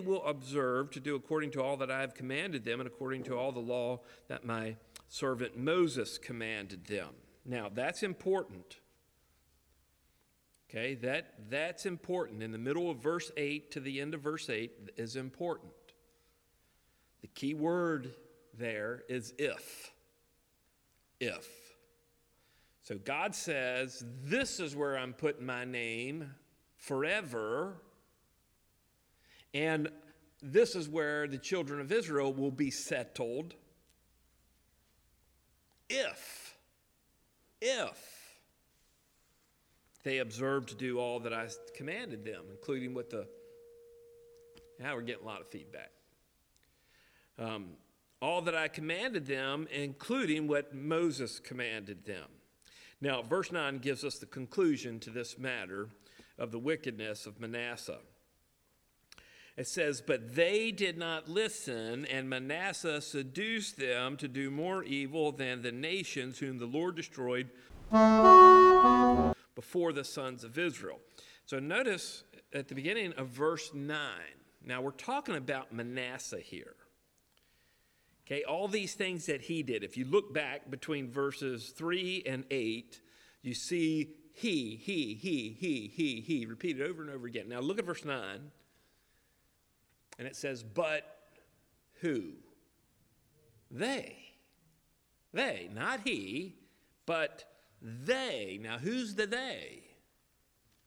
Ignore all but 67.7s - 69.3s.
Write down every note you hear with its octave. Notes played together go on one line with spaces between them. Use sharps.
A3
F#4
B3
D#2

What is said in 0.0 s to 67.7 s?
will observe to do according to all that I have commanded them and according to all the law that my servant Moses commanded them. Now, that's important. Okay, that, that's important. In the middle of verse 8 to the end of verse 8 is important. The key word there is if if. So God says, This is where I'm putting my name forever. And this is where the children of Israel will be settled if, if they observed to do all that I commanded them, including what the. Now we're getting a lot of feedback. Um, all that I commanded them, including what Moses commanded them. Now, verse 9 gives us the conclusion to this matter of the wickedness of Manasseh. It says, But they did not listen, and Manasseh seduced them to do more evil than the nations whom the Lord destroyed